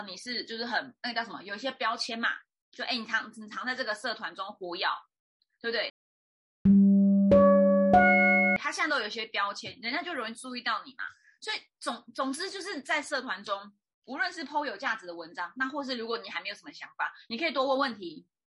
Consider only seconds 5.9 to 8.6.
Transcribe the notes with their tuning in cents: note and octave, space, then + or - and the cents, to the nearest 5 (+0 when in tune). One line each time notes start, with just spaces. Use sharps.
G3 +15
C#5 +40
F#5 -35